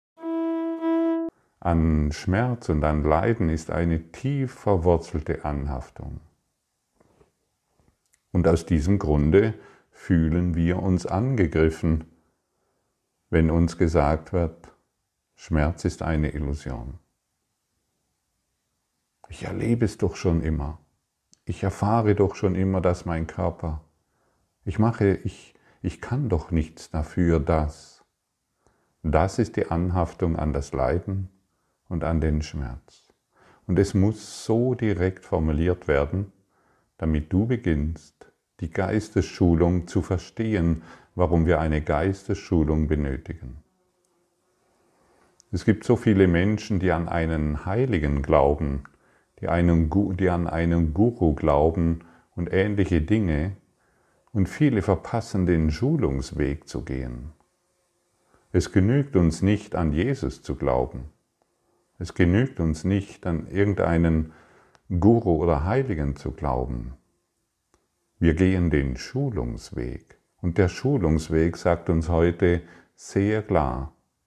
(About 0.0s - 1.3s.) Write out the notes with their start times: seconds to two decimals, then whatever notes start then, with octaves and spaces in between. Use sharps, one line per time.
0.21 E4
0.81 E4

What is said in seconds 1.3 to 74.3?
an Schmerz und an Leiden ist eine tief verwurzelte Anhaftung. Und aus diesem Grunde fühlen wir uns angegriffen, wenn uns gesagt wird, Schmerz ist eine Illusion. Ich erlebe es doch schon immer. Ich erfahre doch schon immer, dass mein Körper, ich mache, ich, ich kann doch nichts dafür, dass. Das ist die Anhaftung an das Leiden und an den Schmerz. Und es muss so direkt formuliert werden, damit du beginnst, die Geistesschulung zu verstehen, warum wir eine Geistesschulung benötigen. Es gibt so viele Menschen, die an einen Heiligen glauben, die, einen, die an einen Guru glauben und ähnliche Dinge, und viele verpassen den Schulungsweg zu gehen. Es genügt uns nicht, an Jesus zu glauben. Es genügt uns nicht, an irgendeinen Guru oder Heiligen zu glauben. Wir gehen den Schulungsweg. Und der Schulungsweg sagt uns heute sehr klar